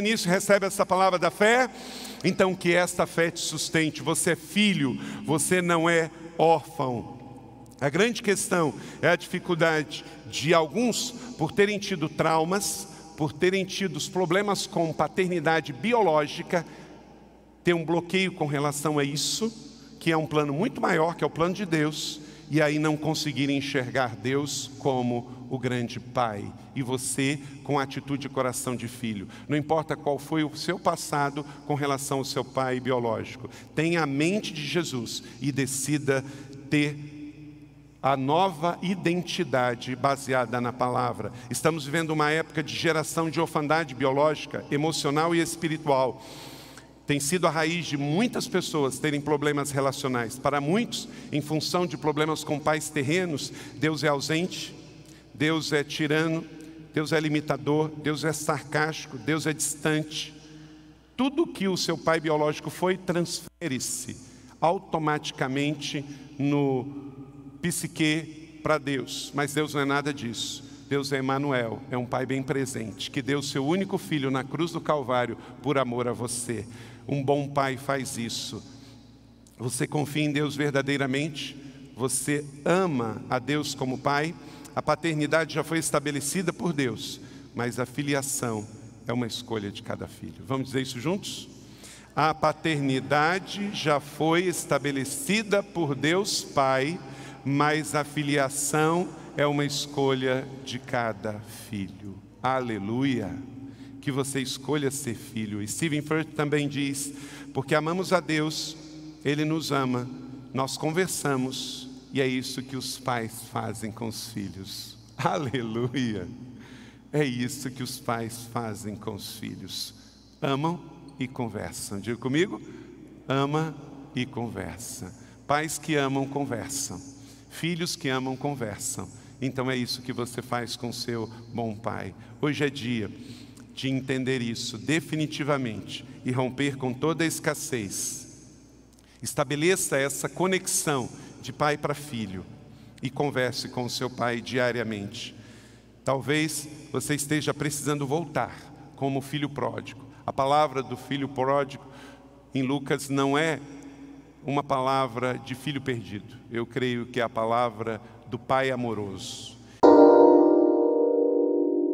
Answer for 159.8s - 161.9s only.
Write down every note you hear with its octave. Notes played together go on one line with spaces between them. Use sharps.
D4 D#4 F4 G4 A#4 B4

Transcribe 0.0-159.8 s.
nisso, recebe essa palavra da fé? Então, que esta fé te sustente. Você é filho, você não é órfão. A grande questão é a dificuldade de alguns, por terem tido traumas, por terem tido problemas com paternidade biológica, ter um bloqueio com relação a isso, que é um plano muito maior, que é o plano de Deus, e aí não conseguirem enxergar Deus como o grande Pai e você com atitude de coração de filho. Não importa qual foi o seu passado com relação ao seu pai biológico, tenha a mente de Jesus e decida ter a nova identidade baseada na palavra. Estamos vivendo uma época de geração de orfandade biológica, emocional e espiritual tem sido a raiz de muitas pessoas terem problemas relacionais. Para muitos, em função de problemas com pais terrenos, Deus é ausente, Deus é tirano, Deus é limitador, Deus é sarcástico, Deus é distante. Tudo que o seu pai biológico foi, transfere-se automaticamente no psique para Deus. Mas Deus não é nada disso. Deus é Emmanuel, é um pai bem presente, que deu seu único filho na cruz do Calvário por amor a você. Um bom pai faz isso. Você confia em Deus verdadeiramente? Você ama a Deus como pai? A paternidade já foi estabelecida por Deus, mas a filiação é uma escolha de cada filho. Vamos dizer isso juntos? A paternidade já foi estabelecida por Deus Pai, mas a filiação é uma escolha de cada filho. Aleluia! que você escolha ser filho. E Stephen Furtick também diz: porque amamos a Deus, Ele nos ama, nós conversamos, e é isso que os pais fazem com os filhos. Aleluia! É isso que os pais fazem com os filhos. Amam e conversam. Diga comigo: ama e conversa. Pais que amam, conversam. Filhos que amam, conversam. Então é isso que você faz com seu bom pai. Hoje é dia de entender isso definitivamente e romper com toda a escassez Estabeleça essa conexão de pai para filho e converse com o seu pai diariamente. Talvez você esteja precisando voltar como filho pródigo. A palavra do filho pródigo em Lucas não é uma palavra de filho perdido. Eu creio que é a palavra do pai amoroso.